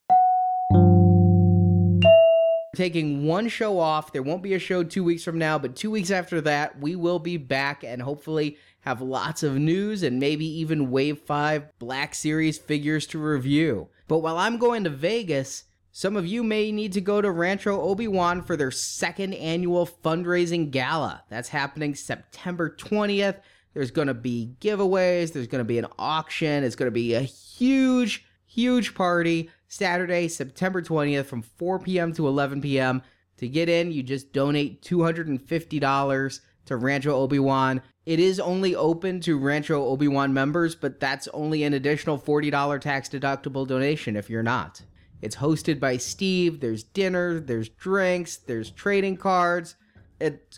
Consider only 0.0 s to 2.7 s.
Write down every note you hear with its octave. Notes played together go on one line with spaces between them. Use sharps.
F#5
G2 F3
E5 F7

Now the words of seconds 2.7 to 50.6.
taking one show off. There won't be a show two weeks from now, but two weeks after that, we will be back and hopefully have lots of news and maybe even Wave 5 Black Series figures to review. But while I'm going to Vegas, some of you may need to go to Rancho Obi-Wan for their second annual fundraising gala. That's happening September 20th. There's going to be giveaways, there's going to be an auction, it's going to be a huge, huge party Saturday, September 20th from 4 p.m. to 11 p.m. To get in, you just donate $250 to Rancho Obi-Wan. It is only open to Rancho Obi-Wan members, but that's only an additional $40 tax deductible donation if you're not. It's hosted by Steve. There's dinner, there's drinks, there's trading cards. It's